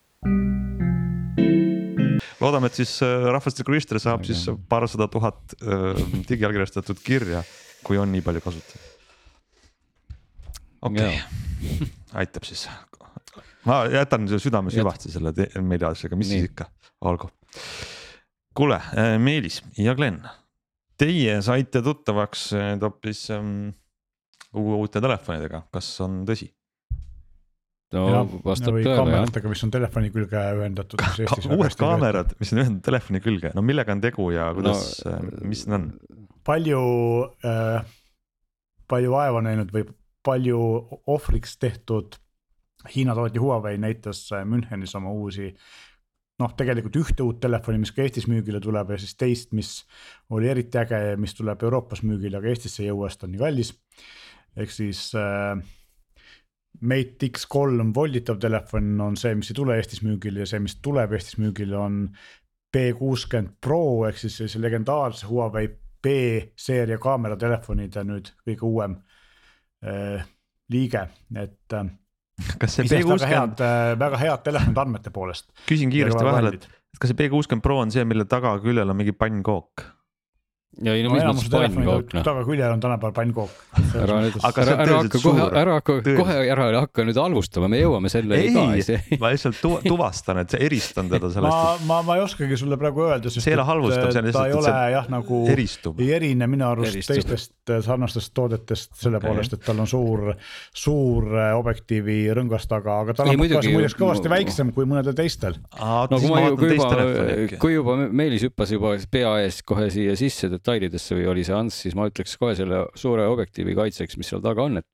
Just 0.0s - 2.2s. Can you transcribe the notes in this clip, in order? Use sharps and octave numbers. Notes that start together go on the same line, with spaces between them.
B1 B2 G3
C#2 C3 F3
D#3 F#3 A3 C4 E4
C3 D#3 G#3 C4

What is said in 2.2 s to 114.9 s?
loodame, et siis äh, rahvastikuregister saab okay. siis paarsada tuhat äh, digiallkirjastatud kirja kui on nii palju kasutajaid. okei okay. aitab siis. ma jätan südame süvasti selle meiliaadressiga, mis nii. siis ikka, olgu. kuule, äh, Meelis ja Glen, teie saite tuttavaks hoopis ähm, uute telefonidega, kas on tõsi? no ja, vastab tõele jah. kaameratega, mis on telefoni külge ühendatud. uued kaamerad, mis on ühendatud telefoni külge, no millega on tegu ja kuidas no,, äh, mis need on? Palju äh,, palju vaeva näinud või palju ohvriks tehtud Hiina tootja Huawei näitas äh, Münchenis oma uusi noh, tegelikult ühte uut telefoni, mis ka Eestis müügile tuleb ja siis teist, mis oli eriti äge ja mis tuleb Euroopas müügile, aga Eestisse ei jõua, sest on nii kallis. ehk siis äh, Mate X3 volditav telefon on see, mis ei tule Eestis müügile ja see, mis tuleb Eestis müügile, on P60 Pro ehk siis sellise legendaarse Huawei B-seeria kaameratelefonide nüüd kõige uuem äh, liige, et äh,. kas see B60 väga head, äh, väga head telefonid andmete poolest. küsin kiiresti vahele, et kas see B60 Pro on see, mille tagaküljel on mingi pannkook? Ja ei no mis mõttes pannkook noh. tagaküljel on tänapäeval pannkook. ära nüüd, ära, ära hakka kohe, ära hakka kohe ära hakka nüüd halvustama, me jõuame selleni ka. ei, ma lihtsalt tu tuvastan, et eristan teda sellest. ma, ma, ma ei oskagi sulle praegu öelda, sest see ei ole halvustav, see on lihtsalt. ta ei ole jah, nagu eristub. ei erine minu arust eristub. teistest äh, sarnastest toodetest selle okay. poolest, et tal on suur, suur äh, objektiivi rõngas taga, aga tal on muideks kõvasti väiksem kui mõnedel teistel. no kui ma, kui juba, kui juba Meelis hüppas juba pea ees kohe siia sisse detailidesse või oli see Ants, siis ma ütleks kohe selle suure objektiivi kaitseks, mis seal taga on, et.